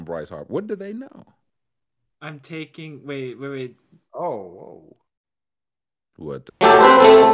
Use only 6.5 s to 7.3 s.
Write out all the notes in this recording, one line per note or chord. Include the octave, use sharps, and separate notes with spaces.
F#3 A3 G4 A4
C4 B4 C5
A3 C4 A4